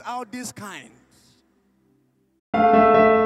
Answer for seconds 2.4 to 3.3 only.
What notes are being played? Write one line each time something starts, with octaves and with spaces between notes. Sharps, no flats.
A3 F5
A3 E5
A3 E5